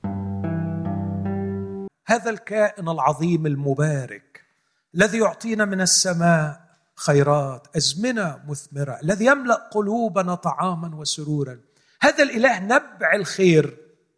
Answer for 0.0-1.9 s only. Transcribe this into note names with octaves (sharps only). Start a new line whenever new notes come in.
G2
E3
G2
G3